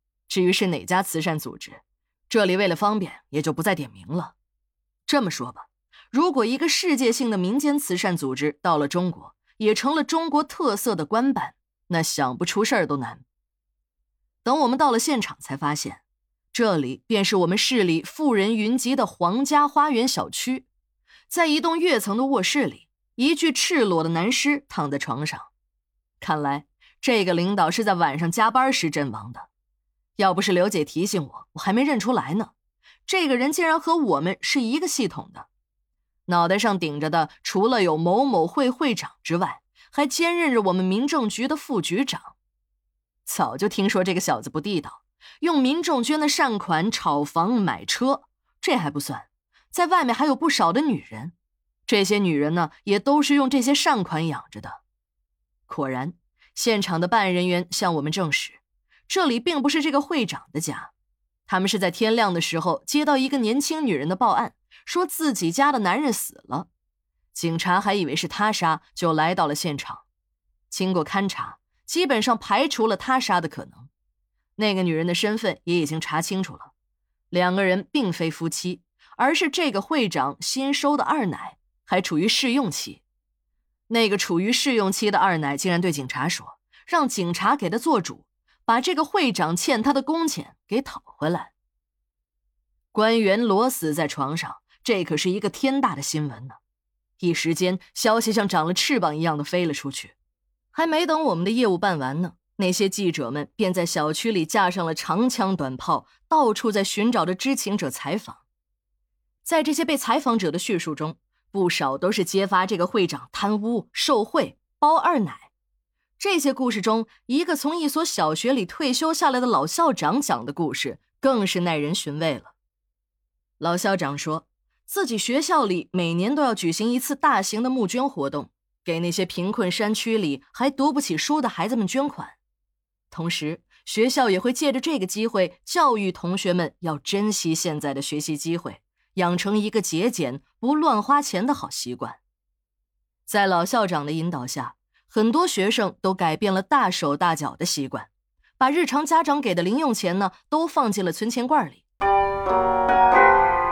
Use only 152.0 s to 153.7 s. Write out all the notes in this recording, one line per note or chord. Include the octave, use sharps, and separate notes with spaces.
G3 D5
F#3 A#3
A#4 F#5 G#5
F3 F4 G4 B4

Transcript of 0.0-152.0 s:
至于是哪家慈善组织，这里为了方便，也就不再点名了。这么说吧，如果一个世界性的民间慈善组织到了中国，也成了中国特色的官办，那想不出事儿都难。等我们到了现场，才发现。这里便是我们市里富人云集的皇家花园小区，在一栋跃层的卧室里，一具赤裸的男尸躺在床上。看来这个领导是在晚上加班时阵亡的。要不是刘姐提醒我，我还没认出来呢。这个人竟然和我们是一个系统的，脑袋上顶着的除了有某某会会长之外，还兼任着我们民政局的副局长。早就听说这个小子不地道。用民众捐的善款炒房买车，这还不算，在外面还有不少的女人。这些女人呢，也都是用这些善款养着的。果然，现场的办案人员向我们证实，这里并不是这个会长的家。他们是在天亮的时候接到一个年轻女人的报案，说自己家的男人死了。警察还以为是他杀，就来到了现场。经过勘查，基本上排除了他杀的可能。那个女人的身份也已经查清楚了，两个人并非夫妻，而是这个会长新收的二奶，还处于试用期。那个处于试用期的二奶竟然对警察说，让警察给他做主，把这个会长欠他的工钱给讨回来。官员裸死在床上，这可是一个天大的新闻呢！一时间，消息像长了翅膀一样的飞了出去，还没等我们的业务办完呢。那些记者们便在小区里架上了长枪短炮，到处在寻找着知情者采访。在这些被采访者的叙述中，不少都是揭发这个会长贪污受贿、包二奶。这些故事中，一个从一所小学里退休下来的老校长讲的故事更是耐人寻味了。老校长说自己学校里每年都要举行一次大型的募捐活动，给那些贫困山区里还读不起书的孩子们捐款。同时，学校也会借着这个机会教育同学们要珍惜现在的学习机会，养成一个节俭、不乱花钱的好习惯。在老校长的引导下，很多学生都改变了大手大脚的习惯，把日常家长给的零用钱呢，都放进了存钱罐里，